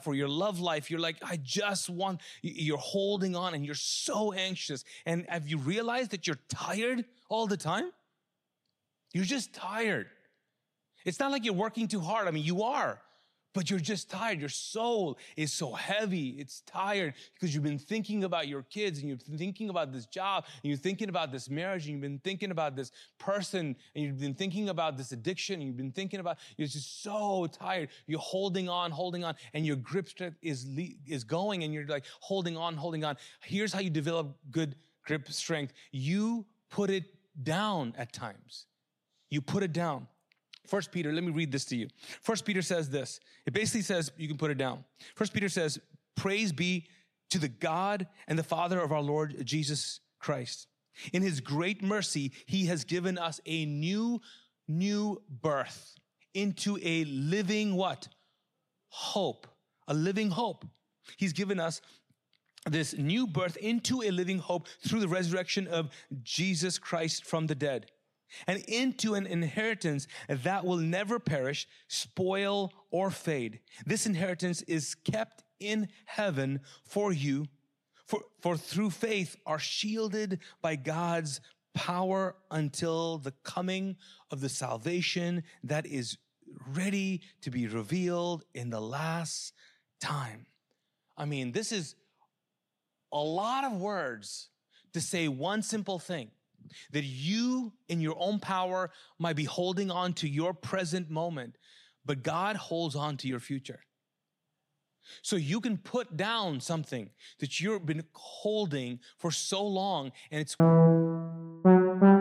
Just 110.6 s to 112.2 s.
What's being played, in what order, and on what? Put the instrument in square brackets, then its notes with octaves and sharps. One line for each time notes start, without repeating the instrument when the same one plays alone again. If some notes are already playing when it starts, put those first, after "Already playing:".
Already playing: [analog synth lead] E3
F#3
G3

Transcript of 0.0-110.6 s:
for your love life. You're like, I just want. You're holding on, and you're so anxious. And have you realized that you're tired all the time? You're just tired. It's not like you're working too hard. I mean, you are but you're just tired. Your soul is so heavy. It's tired because you've been thinking about your kids and you've been thinking about this job and you're thinking about this marriage and you've been thinking about this person and you've been thinking about this addiction and you've been thinking about, you're just so tired. You're holding on, holding on and your grip strength is, is going and you're like holding on, holding on. Here's how you develop good grip strength. You put it down at times. You put it down. First Peter, let me read this to you. First Peter says this. It basically says, you can put it down. First Peter says, praise be to the God and the Father of our Lord Jesus Christ. In his great mercy, he has given us a new, new birth into a living what? Hope. A living hope. He's given us this new birth into a living hope through the resurrection of Jesus Christ from the dead and into an inheritance that will never perish, spoil, or fade. This inheritance is kept in heaven for you, for, for through faith are shielded by God's power until the coming of the salvation that is ready to be revealed in the last time. I mean, this is a lot of words to say one simple thing that you, in your own power, might be holding on to your present moment, but God holds on to your future. So you can put down something that you've been holding for so long and it's